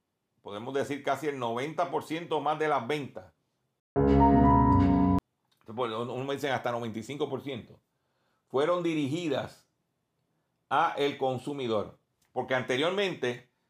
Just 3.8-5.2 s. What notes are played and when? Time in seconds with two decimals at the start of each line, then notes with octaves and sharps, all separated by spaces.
3.96 C#2
4.20 A#5
4.32 B2
4.44 B5
4.68 F#2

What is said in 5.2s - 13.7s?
uno me hasta 95%, fueron dirigidas a el consumidor. Porque anteriormente,